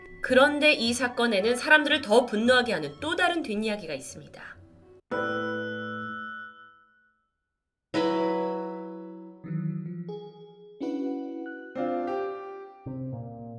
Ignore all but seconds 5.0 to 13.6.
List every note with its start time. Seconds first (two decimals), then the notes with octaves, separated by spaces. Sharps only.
5.11 A2 B4 D5 B5 E6 F#6
7.94 F#3 E4 B4 B5
9.44 D#3 E3 F#3
9.86 F3
10.09 G#4
10.81 C#4 D4 E4 F#4 B4 F#5
11.46 F#6
11.75 C4 D4 F4
12.07 G4
12.86 C3
13.13 A#2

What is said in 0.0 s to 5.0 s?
그런데 이 사건에는 사람들을 더 분노하게 하는 또 다른 뒷이야기가 있습니다.